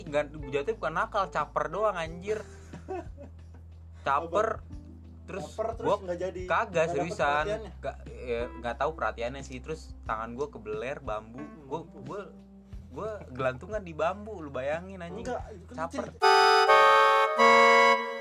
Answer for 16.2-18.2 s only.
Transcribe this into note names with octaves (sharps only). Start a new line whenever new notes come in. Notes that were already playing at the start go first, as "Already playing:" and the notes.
G4 A4 F#5 D#6
A4 C#5 D#5 G5
A#3 C#5 B5